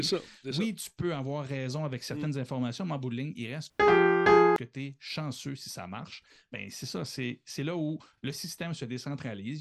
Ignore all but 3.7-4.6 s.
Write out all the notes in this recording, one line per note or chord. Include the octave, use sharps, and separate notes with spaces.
G#4
F3 G4
F3 G#4